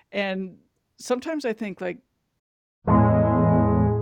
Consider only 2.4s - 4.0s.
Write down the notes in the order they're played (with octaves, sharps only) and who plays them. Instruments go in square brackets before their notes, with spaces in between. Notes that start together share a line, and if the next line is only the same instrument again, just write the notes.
[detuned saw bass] E2 [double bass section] A2 [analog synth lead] G#3